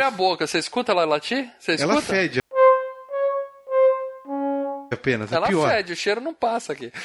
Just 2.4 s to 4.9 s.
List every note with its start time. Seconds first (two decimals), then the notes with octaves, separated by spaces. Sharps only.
2.54 C5
3.11 C#5
3.70 C5
4.28 C#4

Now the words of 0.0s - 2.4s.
a boca. Você escuta ela latir? Você escuta? Ela fede